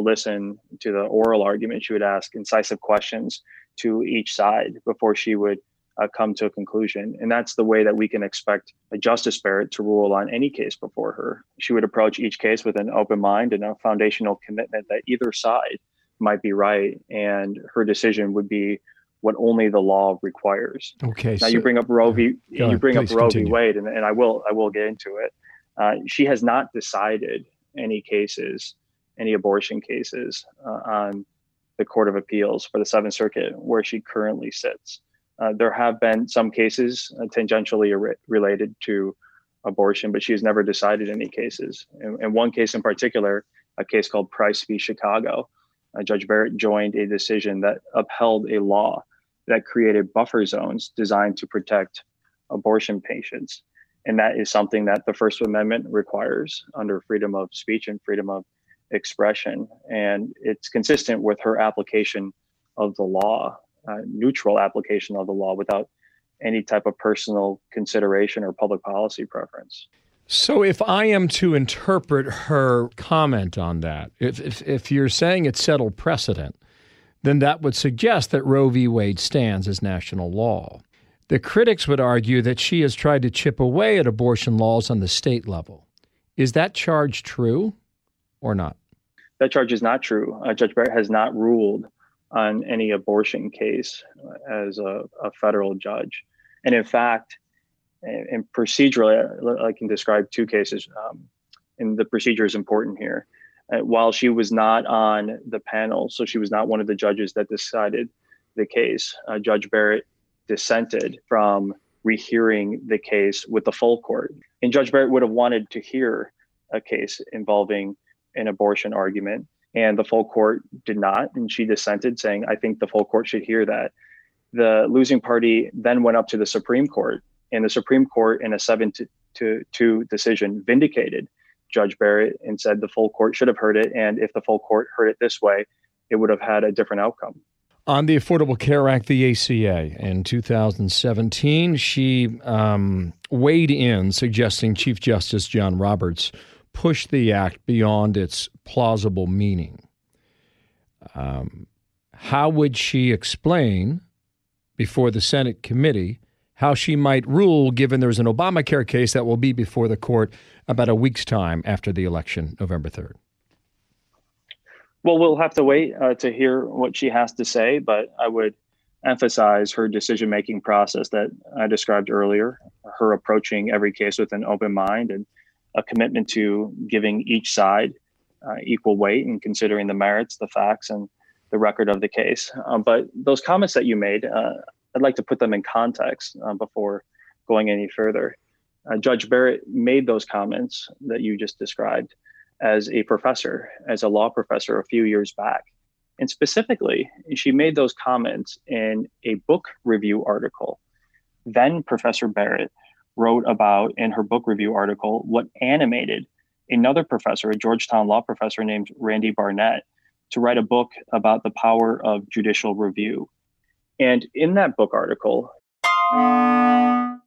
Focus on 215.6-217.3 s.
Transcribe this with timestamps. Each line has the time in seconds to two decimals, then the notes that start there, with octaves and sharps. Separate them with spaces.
215.84 F5 C6 D#6
216.13 D3 B3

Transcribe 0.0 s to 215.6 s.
listen to the oral argument. She would ask incisive questions to each side before she would uh, come to a conclusion. And that's the way that we can expect a Justice Barrett to rule on any case before her. She would approach each case with an open mind and a foundational commitment that either side might be right, and her decision would be what only the law requires. Okay. Now so, you bring up Roe v. You bring up Roe continue. v. Wade, and, and I will I will get into it. Uh, she has not decided any cases, any abortion cases uh, on the Court of Appeals for the Seventh Circuit where she currently sits. Uh, there have been some cases uh, tangentially re- related to abortion, but she has never decided any cases. In, one case in particular, a case called Price v. Chicago, uh, Judge Barrett joined a decision that upheld a law that created buffer zones designed to protect abortion patients. And that is something that the First Amendment requires under freedom of speech and freedom of expression. And it's consistent with her application of the law, uh, neutral application of the law without any type of personal consideration or public policy preference. So, if I am to interpret her comment on that, if, if, if you're saying it's settled precedent, then that would suggest that Roe v. Wade stands as national law. The critics would argue that she has tried to chip away at abortion laws on the state level. Is that charge true or not? That charge is not true. Uh, Judge Barrett has not ruled on any abortion case as a, a federal judge. And in fact, and procedurally, I can describe two cases, um, and the procedure is important here. Uh, while she was not on the panel, so she was not one of the judges that decided the case, uh, Judge Barrett dissented from rehearing the case with the full court. And Judge Barrett would have wanted to hear a case involving an abortion argument, and the full court did not. And she dissented, saying, I think the full court should hear that. The losing party then went up to the Supreme Court and the Supreme Court, in a seven to, to two decision, vindicated Judge Barrett and said the full court should have heard it. And if the full court heard it this way, it would have had a different outcome. On the Affordable Care Act, the ACA, in 2017, she um, weighed in, suggesting Chief Justice John Roberts push the act beyond its plausible meaning. Um, how would she explain before the Senate committee how she might rule, given there's an Obamacare case that will be before the court about a week's time after the election, November 3rd. Well, we'll have to wait uh, to hear what she has to say, but I would emphasize her decision making process that I described earlier, her approaching every case with an open mind and a commitment to giving each side uh, equal weight and considering the merits, the facts, and the record of the case. Um, but those comments that you made, uh, I'd like to put them in context uh, before going any further. Uh, Judge Barrett made those comments that you just described as a professor, as a law professor a few years back. And specifically, she made those comments in a book review article. Then Professor Barrett wrote about in her book review article what animated another professor, a Georgetown law professor named Randy Barnett, to write a book about the power of judicial review. And in that book article,